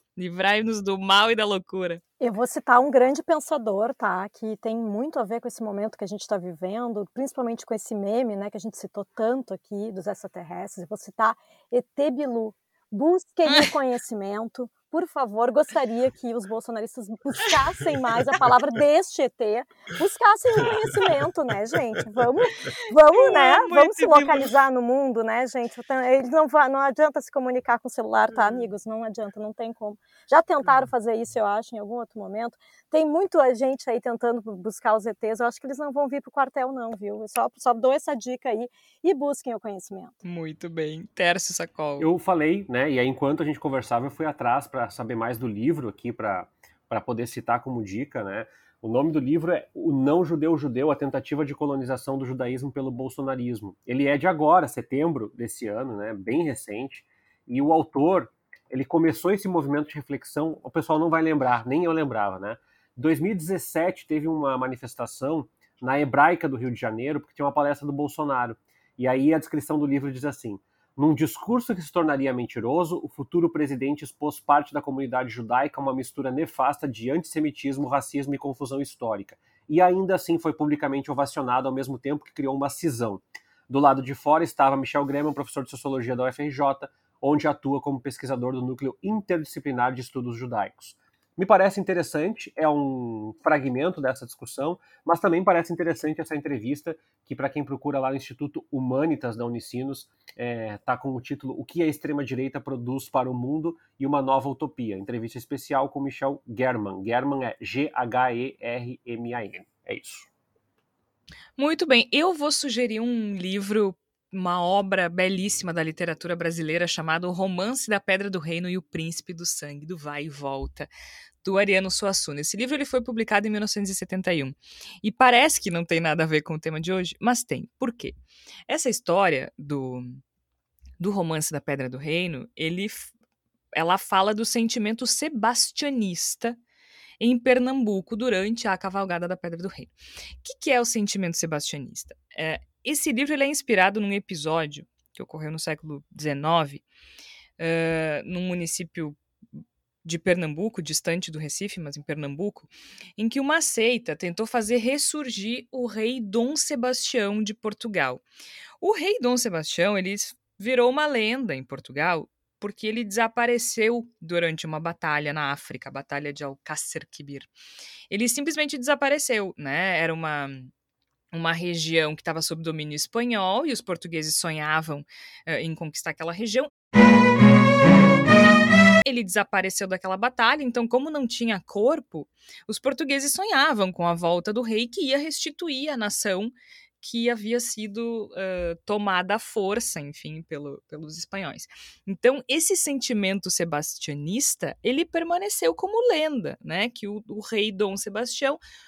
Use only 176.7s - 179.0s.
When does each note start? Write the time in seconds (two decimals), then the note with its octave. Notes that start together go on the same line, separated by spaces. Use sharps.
176.94 A#2 G#3 B4
177.38 B2 G#3 C#5
177.83 C#3 E3 G3
178.26 A#2 G#3 D#5
178.70 G3 E5